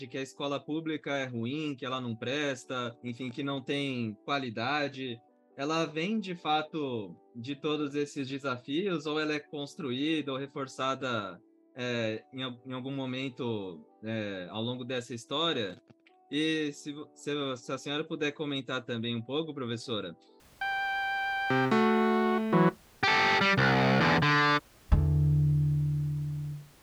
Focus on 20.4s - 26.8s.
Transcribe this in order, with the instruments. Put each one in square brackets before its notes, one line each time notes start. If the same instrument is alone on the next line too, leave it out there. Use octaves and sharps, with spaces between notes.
[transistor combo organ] G5
[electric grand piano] C3
[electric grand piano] A3 [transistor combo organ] F#4
[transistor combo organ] E3 F#3
[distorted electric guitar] G4 A4
G3
C2
E2 D3
D3
[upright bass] E2 D3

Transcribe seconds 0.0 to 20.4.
De que a escola pública é ruim, que ela não presta, enfim, que não tem qualidade ela vem de fato de todos esses desafios ou ela é construída ou reforçada é, em, em, algum momento é, ao longo dessa história? E se, se, se, a senhora puder comentar também um pouco, professora,